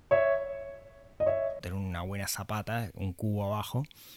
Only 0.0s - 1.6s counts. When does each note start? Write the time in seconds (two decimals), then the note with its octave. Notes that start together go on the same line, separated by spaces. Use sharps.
0.11 C#5 E5
1.20 D#5
1.26 C#5 E5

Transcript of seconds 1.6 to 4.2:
Tener una buena zapata, un cubo abajo.